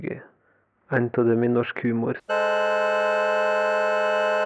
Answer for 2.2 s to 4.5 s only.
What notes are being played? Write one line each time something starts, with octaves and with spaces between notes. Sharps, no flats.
G#3 A4 C5 F#6